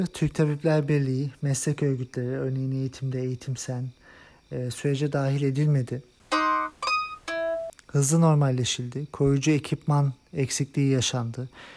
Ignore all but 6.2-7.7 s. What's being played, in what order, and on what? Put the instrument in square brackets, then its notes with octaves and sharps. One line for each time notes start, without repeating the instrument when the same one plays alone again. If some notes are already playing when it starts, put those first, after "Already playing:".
[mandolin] D#4 F#5 C6 D6
D6 D#6
E4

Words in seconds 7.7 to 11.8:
Hızlı normalleşildi. Koruyucu ekipman eksikliği yaşandı.